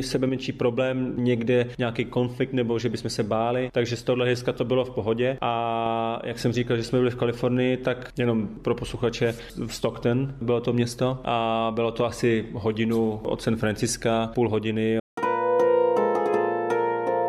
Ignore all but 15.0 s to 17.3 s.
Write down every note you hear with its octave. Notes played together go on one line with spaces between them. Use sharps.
A#4
A#2 B4
F3 A#4
G#3 A4
G#4
G#4
A#2 A4
A#2 A#4
F3 A4